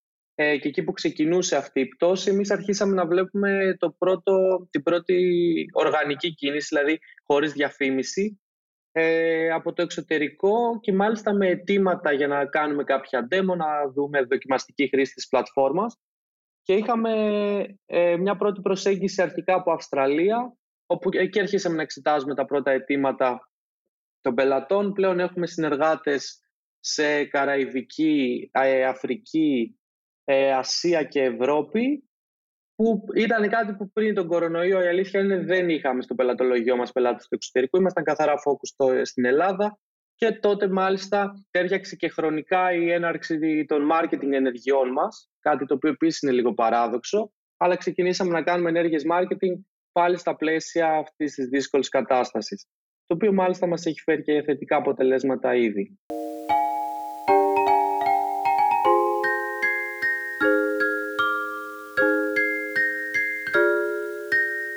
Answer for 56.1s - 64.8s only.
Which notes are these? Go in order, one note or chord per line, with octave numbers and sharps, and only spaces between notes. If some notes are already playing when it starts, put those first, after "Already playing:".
Already playing: D#4 A#4 D5 F5
F5 G#5
D4 G4 D5 G5 A#5
A#5
F5 G#5
F5
G5
G5 A#5
G#5
A#5
F4 G#4 C5 G#5 C6
G6 A#6
G#6 C7
G6 A#6
D#4 G#4 C5 F6 G#6
F6 G#6
D6 F6
D#4 G#4 C5 F6 G#6
G#6 C7
G6 A#6
G#6 C7
G6
F4 G#4 D5 F6 G#6
G6 A#6